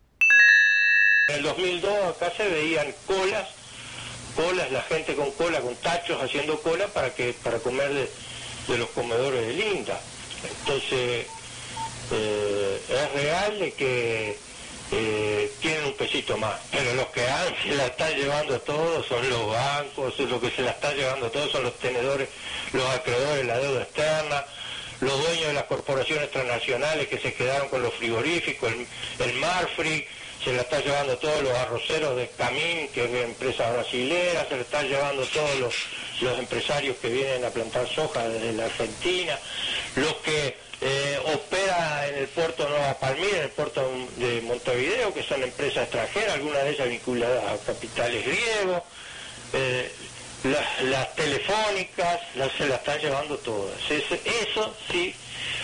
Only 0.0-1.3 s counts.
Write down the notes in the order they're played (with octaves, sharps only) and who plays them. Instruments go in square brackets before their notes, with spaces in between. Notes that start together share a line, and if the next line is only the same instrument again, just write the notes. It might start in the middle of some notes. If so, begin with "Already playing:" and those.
[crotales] E7
G#6
A#6
A6